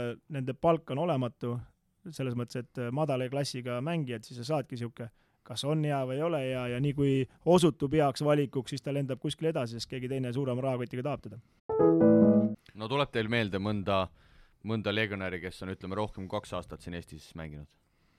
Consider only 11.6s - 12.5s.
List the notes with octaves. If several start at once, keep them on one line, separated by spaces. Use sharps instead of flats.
A4
E3 G#4 B4
A2 B4 D5
G#3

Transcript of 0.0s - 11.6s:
nende palk on olematu, selles mõttes, et madala klassiga mängijad, siis sa saadki niisugune kas on hea või ei ole hea ja nii kui osutub heaks valikuks, siis ta lendab kuskile edasi, sest keegi teine suurema rahakotiga tahab teda.